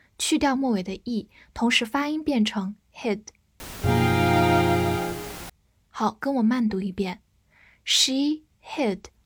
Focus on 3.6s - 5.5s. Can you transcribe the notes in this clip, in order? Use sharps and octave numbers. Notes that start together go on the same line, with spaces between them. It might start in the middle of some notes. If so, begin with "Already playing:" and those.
F#2 B2 F3 A#3 D#4 G#4 F5 G5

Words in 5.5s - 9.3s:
好，跟我慢读一遍：She hid